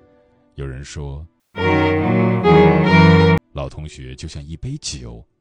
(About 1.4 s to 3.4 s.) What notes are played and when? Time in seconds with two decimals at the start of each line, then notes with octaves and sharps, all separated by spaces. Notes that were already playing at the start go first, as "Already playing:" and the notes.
1.59 F#2 D#3 F#3 A#4
2.02 A#2 F#3
2.44 E2 D#3 F#3 G#4
2.86 F#2 E3 A#4